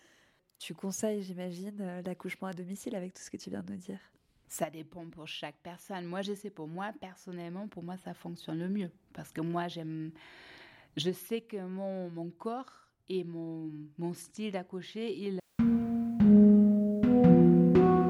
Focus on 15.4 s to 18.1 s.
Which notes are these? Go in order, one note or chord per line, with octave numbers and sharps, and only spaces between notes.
A#3
G#3
B3
F3
F#4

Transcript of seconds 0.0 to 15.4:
tu conseilles, j'imagine, euh, l'accouchement à domicile avec tout ce que tu viens de nous dire? Ça dépend pour chaque personne. Moi, je sais pour moi, personnellement, pour moi, ça fonctionne le mieux. Parce que moi, j'aime. Je sais que mon, mon corps et mon, mon style d'accoucher, il.